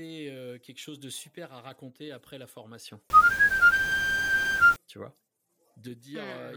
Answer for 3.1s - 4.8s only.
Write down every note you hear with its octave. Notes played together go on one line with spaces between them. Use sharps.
D#6
F6
G6
G#6
G6
F6
G6
F6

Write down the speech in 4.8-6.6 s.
tu vois. De dire, euh,